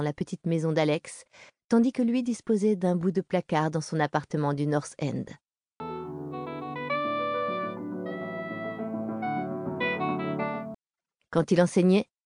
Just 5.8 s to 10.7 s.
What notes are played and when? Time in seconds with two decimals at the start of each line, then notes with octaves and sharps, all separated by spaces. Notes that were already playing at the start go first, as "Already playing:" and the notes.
Already playing: E2 A4
5.89 F#4
6.03 D3
6.17 D3
6.32 B3 F#4
6.46 D3 E4
6.61 D3 F#4
6.75 B3 B4
6.90 D4 D5
7.04 A2
7.19 B4
7.34 B4
7.48 F#3
7.63 A2
7.77 D4
7.92 F#3
8.06 A1 E5
8.21 A1
8.35 E4
8.50 A2
8.64 A3
8.78 A3
8.94 A2
9.08 A2
9.22 D3 F#5
9.36 F#3
9.51 F#3
9.66 F#2
9.80 F#3 B4
9.96 D3 F#4
10.09 F#3
10.19 D3 E4
10.38 A3 D4
10.54 A3